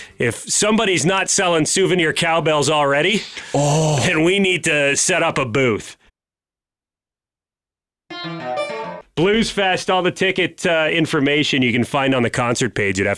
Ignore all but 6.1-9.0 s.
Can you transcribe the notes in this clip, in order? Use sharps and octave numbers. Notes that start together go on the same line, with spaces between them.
F4
E3
B2
D5
A3
F2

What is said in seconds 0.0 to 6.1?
if somebody's not selling souvenir cowbells already, oh. then we need to set up a booth.